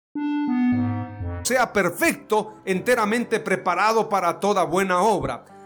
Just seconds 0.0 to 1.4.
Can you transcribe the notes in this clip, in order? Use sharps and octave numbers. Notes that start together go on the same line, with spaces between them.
D4
B3
G#2
F2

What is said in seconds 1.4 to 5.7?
sea perfecto, enteramente preparado para toda buena obra.